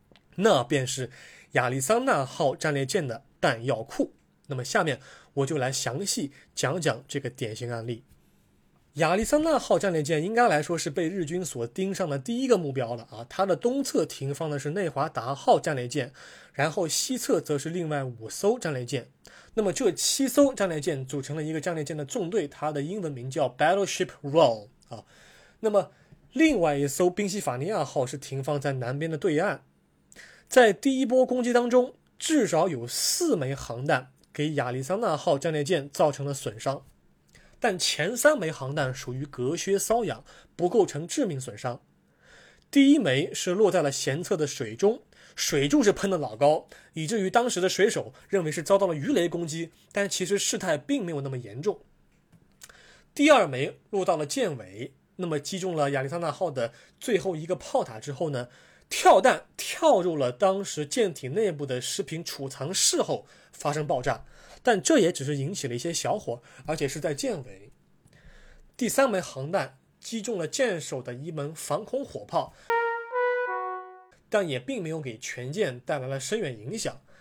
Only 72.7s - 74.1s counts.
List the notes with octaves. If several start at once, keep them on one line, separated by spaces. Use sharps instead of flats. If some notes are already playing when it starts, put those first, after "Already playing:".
Already playing: A#4
B4
F#4